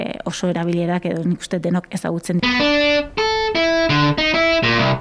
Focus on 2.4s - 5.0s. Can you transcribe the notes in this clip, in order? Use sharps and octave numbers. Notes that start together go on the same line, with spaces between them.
B3
D4
A4
E4
D3
D#4
E4
A#2
C2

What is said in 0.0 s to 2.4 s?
oso erabilerak edo nik uste denok ezagutzen